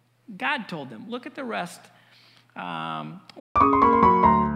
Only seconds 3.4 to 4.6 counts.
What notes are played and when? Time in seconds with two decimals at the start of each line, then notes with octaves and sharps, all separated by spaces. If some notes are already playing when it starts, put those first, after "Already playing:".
3.56 D6
3.60 C#3 C#6 D#6
3.73 C6
3.82 A#3 B5 C#6
3.93 C6
4.02 F#3 B5 C#6
4.23 D2 A#5 C6